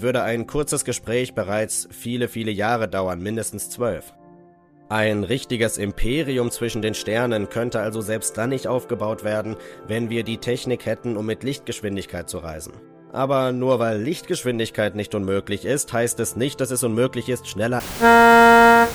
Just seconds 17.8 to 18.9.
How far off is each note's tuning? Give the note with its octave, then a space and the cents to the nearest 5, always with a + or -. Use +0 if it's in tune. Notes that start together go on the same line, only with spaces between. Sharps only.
A#3 -5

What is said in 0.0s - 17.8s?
würde ein kurzes Gespräch bereits viele, viele Jahre dauern, mindestens zwölf. Ein richtiges Imperium zwischen den Sternen könnte also selbst dann nicht aufgebaut werden, wenn wir die Technik hätten, um mit Lichtgeschwindigkeit zu reisen. Aber nur weil Lichtgeschwindigkeit nicht unmöglich ist, heißt es nicht, dass es unmöglich ist, schneller